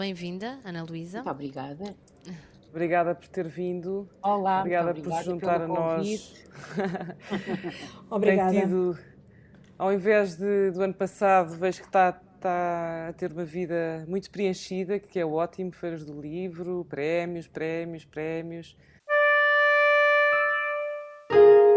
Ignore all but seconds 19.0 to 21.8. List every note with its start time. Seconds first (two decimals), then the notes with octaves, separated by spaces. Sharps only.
19.10 D5
20.32 E6
21.30 F4 G#4 A#4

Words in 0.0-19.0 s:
Bem-vinda, Ana Luísa. Muito obrigada. Obrigada por ter vindo. Olá, obrigada, por se juntar a nós. obrigada. Tem tido, ao invés de, do ano passado, vejo que está está a ter uma vida muito preenchida, que é ótimo, feiras do livro, prémios, prémios, prémios,